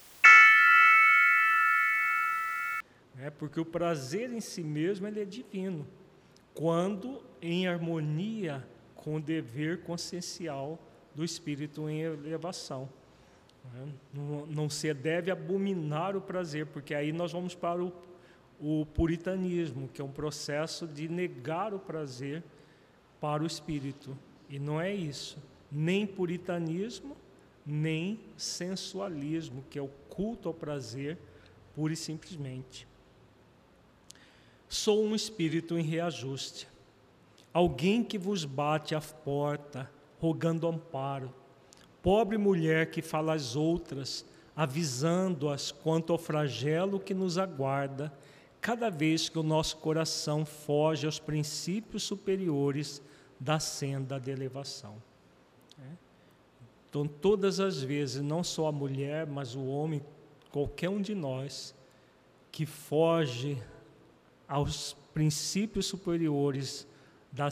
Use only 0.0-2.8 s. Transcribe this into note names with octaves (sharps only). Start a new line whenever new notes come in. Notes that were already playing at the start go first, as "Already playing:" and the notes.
E6 F6 A6 B6 C#7 E7